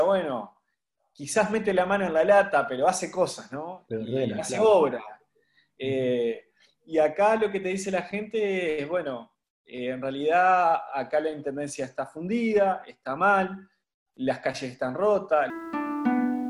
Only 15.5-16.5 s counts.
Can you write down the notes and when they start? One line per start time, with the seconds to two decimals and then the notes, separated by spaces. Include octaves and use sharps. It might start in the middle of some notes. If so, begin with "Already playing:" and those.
Already playing: E4
15.73 D4
16.05 B3